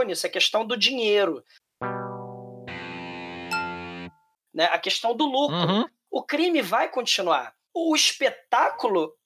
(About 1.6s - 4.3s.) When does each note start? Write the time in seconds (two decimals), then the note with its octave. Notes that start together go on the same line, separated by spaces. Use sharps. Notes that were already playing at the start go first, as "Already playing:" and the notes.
1.81 B2 G3
2.68 F2
3.51 A5 F6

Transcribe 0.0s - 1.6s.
nisso, a questão do dinheiro,